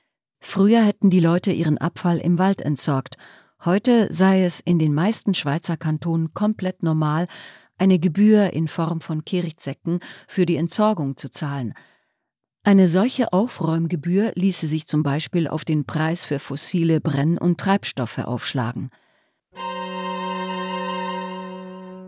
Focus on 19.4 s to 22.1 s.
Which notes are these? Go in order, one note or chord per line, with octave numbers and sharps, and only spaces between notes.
F#3 C5 A#5